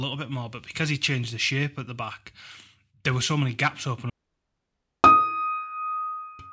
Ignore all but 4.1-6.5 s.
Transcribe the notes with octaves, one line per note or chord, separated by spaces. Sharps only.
D#6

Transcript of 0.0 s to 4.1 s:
little bit more. But because he changed the shape at the back, there were so many gaps open.